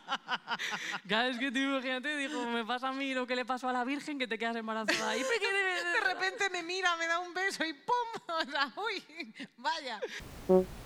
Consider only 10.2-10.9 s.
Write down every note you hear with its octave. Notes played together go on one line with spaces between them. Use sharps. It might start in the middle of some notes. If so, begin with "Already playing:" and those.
F#3